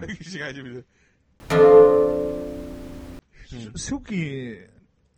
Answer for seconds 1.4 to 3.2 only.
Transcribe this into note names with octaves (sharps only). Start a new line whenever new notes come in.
F2 D4 F4